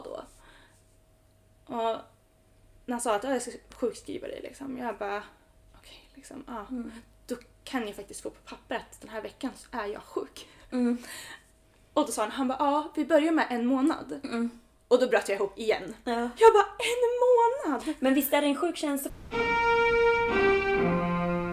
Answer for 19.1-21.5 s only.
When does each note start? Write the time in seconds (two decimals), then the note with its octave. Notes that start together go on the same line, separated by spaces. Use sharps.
19.33 A#4
20.30 G4
20.78 F3